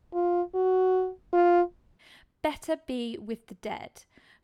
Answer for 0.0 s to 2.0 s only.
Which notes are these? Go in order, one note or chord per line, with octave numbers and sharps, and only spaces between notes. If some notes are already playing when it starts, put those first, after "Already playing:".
F4
F#4
F4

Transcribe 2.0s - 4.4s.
Better be with the dead,